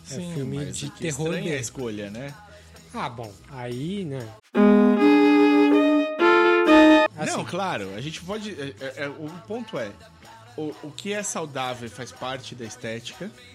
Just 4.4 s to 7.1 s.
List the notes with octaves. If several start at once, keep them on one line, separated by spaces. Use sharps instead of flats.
G#3 B3
D4 G#4
D#5
F4 A4
D#4 D#5 A5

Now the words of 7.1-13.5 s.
assim, Não, claro, a gente pode. é- é- é- o ponto é: o, o que é saudável faz parte da estética